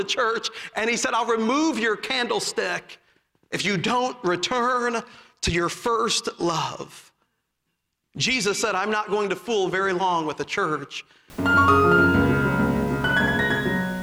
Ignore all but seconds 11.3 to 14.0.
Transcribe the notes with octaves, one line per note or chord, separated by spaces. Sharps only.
F#2
F6
F#2 C#6
C#3 D#6
F3
F6
F#2
C#2
B2
F#3
C#2
C#2
B2
F#3 F#6
G#6
C#2
G#6
C#2 A#6
B2 G#6
F#3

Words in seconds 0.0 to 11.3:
church. And he said, I'll remove your candlestick if you don't return to your first love. Jesus said, I'm not going to fool very long with a church